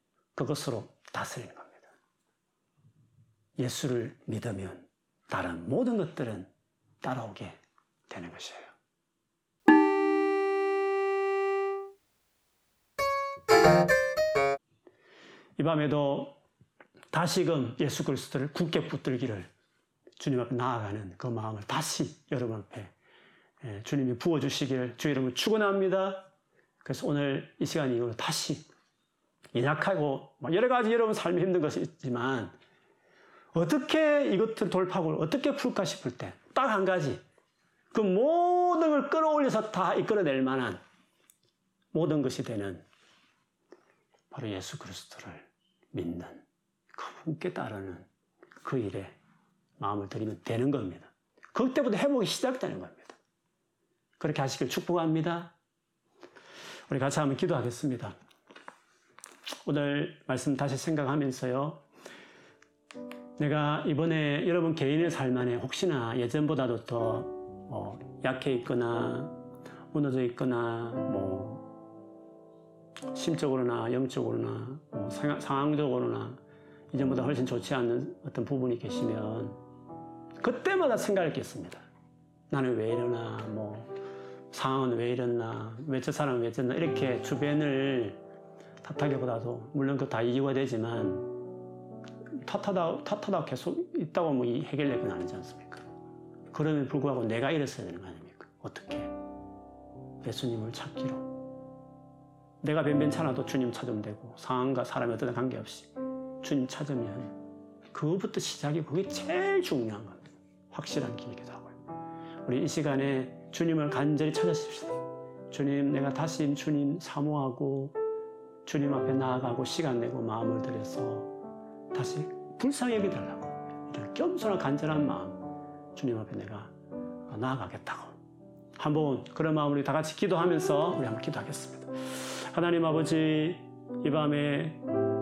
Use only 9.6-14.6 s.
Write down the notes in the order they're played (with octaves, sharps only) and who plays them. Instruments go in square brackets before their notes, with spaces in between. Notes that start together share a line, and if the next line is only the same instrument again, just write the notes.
[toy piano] D#4 [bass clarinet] G4
[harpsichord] C#5
G3 E4 F4 G#4 A4
D#3 F3 C4
C5 D5
D#5
C#3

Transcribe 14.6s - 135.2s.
이 밤에도 다시금 예수 그리스도를 굳게 붙들기를 주님 앞에 나아가는 그 마음을 다시 여러분 앞에 예, 주님이 부어주시기를 주 이름을 축원합니다. 그래서 오늘 이 시간 이후로 다시 연약하고 여러 가지 여러분 삶이 힘든 것이 있지만 어떻게 이것들 돌파구를 어떻게 풀까 싶을 때 딱 한 가지 그 모든 걸 끌어올려서 다 이끌어낼 만한 모든 것이 되는 바로 예수 그리스도를 믿는 그분께 따르는 그 일에 마음을 들이면 되는 겁니다. 그때부터 회복이 시작되는 겁니다. 그렇게 하시길 축복합니다. 우리 같이 한번 기도하겠습니다. 오늘 말씀 다시 생각하면서요. 내가 이번에 여러분 개인의 삶 안에 혹시나 예전보다도 더 뭐 약해 있거나 무너져 있거나 뭐 심적으로나 영적으로나 뭐 상황적으로나 이전보다 훨씬 좋지 않는 어떤 부분이 계시면 그때마다 생각했겠습니다. 나는 왜 이러나 뭐 상황은 왜 이랬나 왜 저 사람은 왜 저랬나 이렇게 주변을 탓하기보다도 물론 그 다 이유가 되지만 탓하다 탓하다 계속 있다고 뭐 해결되는 아니지 않습니까? 그럼에도 불구하고 내가 이랬어야 되는 거 아닙니까? 어떻게 예수님을 찾기로 내가 변변찮아도 주님 찾으면 되고 상황과 사람이 어떤 관계없이 주님 찾으면 그부터 시작이 그게 제일 중요한 겁니다. 확실한 길이기도 하고요. 우리 이 시간에 주님을 간절히 찾으십시다. 주님, 내가 다시 주님 사모하고 주님 앞에 나아가고 시간 내고 마음을 들여서 다시 불쌍히 여기달라고 이런 겸손한 간절한 마음 주님 앞에 내가 나아가겠다고 한번 그런 마음으로 다 같이 기도하면서 우리 한번 기도하겠습니다. 하나님 아버지 이 밤에